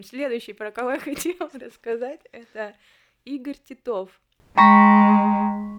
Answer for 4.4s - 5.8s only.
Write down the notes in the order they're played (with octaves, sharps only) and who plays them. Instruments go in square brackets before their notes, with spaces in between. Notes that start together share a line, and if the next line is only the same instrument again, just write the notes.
[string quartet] G#3 [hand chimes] G5 A#5 [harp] B5 C#6 A#6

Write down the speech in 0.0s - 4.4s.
Следующий, про кого я хотела рассказать, это Игорь Титов.